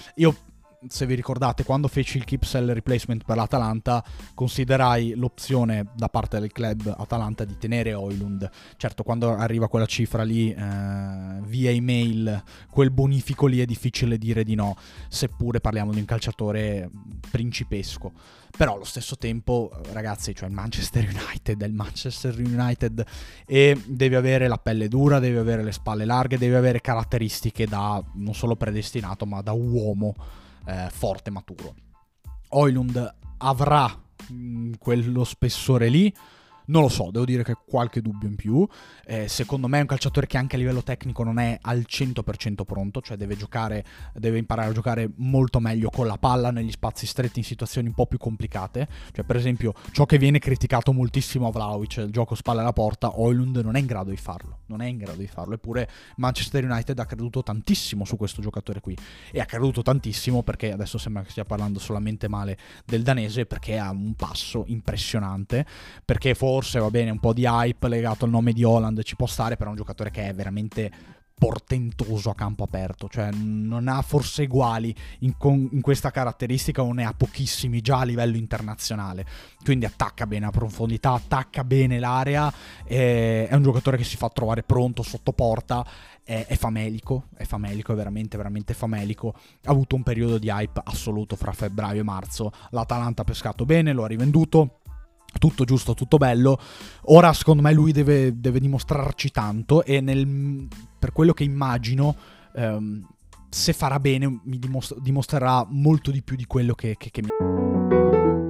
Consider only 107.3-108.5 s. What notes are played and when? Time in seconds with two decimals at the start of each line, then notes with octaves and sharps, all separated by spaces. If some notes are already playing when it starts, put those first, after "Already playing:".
Already playing: A4
107.40 F#2
107.57 B3
107.74 F#3
107.91 E2 F#4 B4
108.08 E2
108.13 A4
108.25 E3